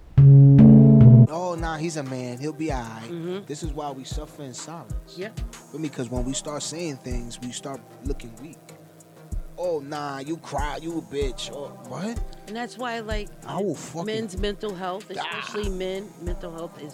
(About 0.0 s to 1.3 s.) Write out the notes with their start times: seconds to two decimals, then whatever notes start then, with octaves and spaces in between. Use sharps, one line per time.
0.18 C#3
0.59 A3
1.01 B2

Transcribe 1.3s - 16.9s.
Oh, nah, he's a man. He'll be alright. This is why we suffer in silence. Yeah. Because when we start saying things, we start looking weak. Oh, nah, you cry, you a bitch. Oh, what? And that's why, like, I will fucking- men's mental health, especially men, mental health is